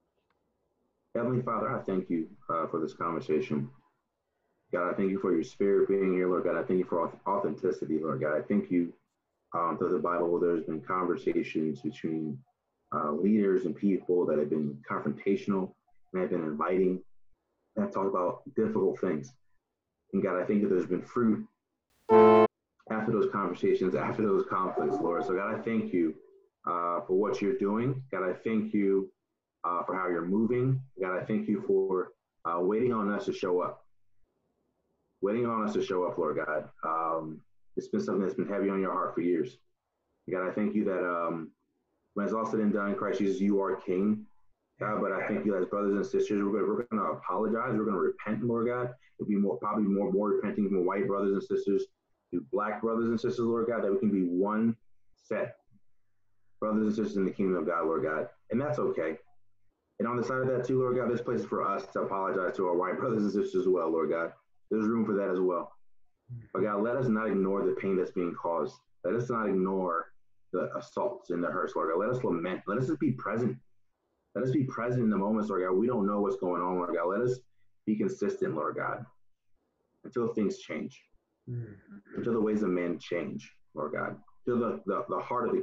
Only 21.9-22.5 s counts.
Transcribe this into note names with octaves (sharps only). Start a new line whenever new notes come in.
A2 A3 F4 A4